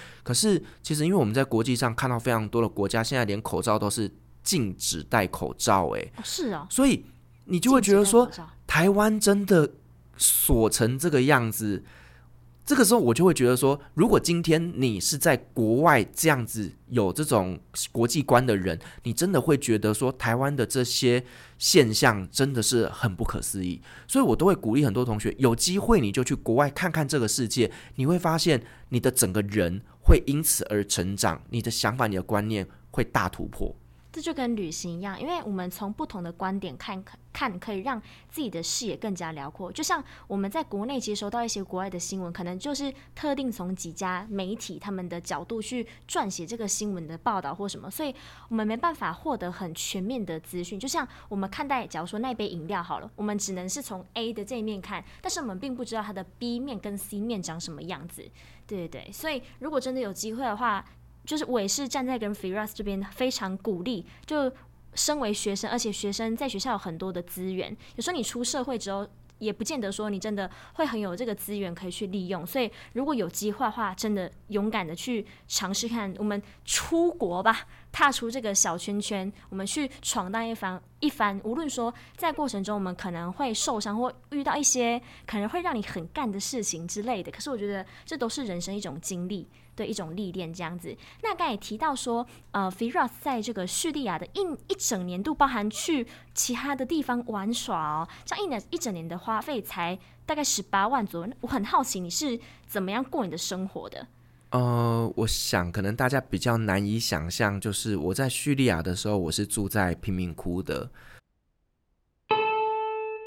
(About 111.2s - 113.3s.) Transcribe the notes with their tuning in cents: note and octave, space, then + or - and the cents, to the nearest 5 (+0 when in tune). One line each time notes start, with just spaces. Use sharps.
A4 -10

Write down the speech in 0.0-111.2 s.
可是其实因为我们在国际上看到非常多的国家，现在连口罩都是禁止戴口罩，欸，诶，是啊，所以你就会觉得说，台湾真的锁成这个样子。这个时候，我就会觉得说，如果今天你是在国外这样子有这种国际观的人，你真的会觉得说，台湾的这些现象真的是很不可思议。所以我都会鼓励很多同学，有机会你就去国外看看这个世界，你会发现你的整个人会因此而成长，你的想法、你的观念会大突破。这就跟旅行一样，因为我们从不同的观点看看，可以让自己的视野更加辽阔。就像我们在国内接收到一些国外的新闻，可能就是特定从几家媒体他们的角度去撰写这个新闻的报道或什么，所以我们没办法获得很全面的资讯。就像我们看待，假如说那杯饮料好了，我们只能是从 A 的这一面看，但是我们并不知道它的 B 面跟 C 面长什么样子。对对对，所以如果真的有机会的话，就是我也是站在跟 Firas 这边非常鼓励，就 身为学生，而且学生在学校有很多的资源，有时候你出社会之后，也不见得说你真的会很有这个资源可以去利用，所以如果有机会的话，真的勇敢的去尝试看，我们出国吧，踏出这个小圈圈，我们去闯荡一番一番，无论说在过程中我们可能会受伤或遇到一些可能会让你很干的事情之类的，可是我觉得这都是人生一种经历。的一种历练，这样子。那刚才也提到说，呃，Firas 在这个叙利亚的一一整年度，包含去其他的地方玩耍哦，这样一年一整年的花费才大概十八万左右。我很好奇，你是怎么样过你的生活的？呃，我想可能大家比较难以想象，就是我在叙利亚的时候，我是住在贫民窟的。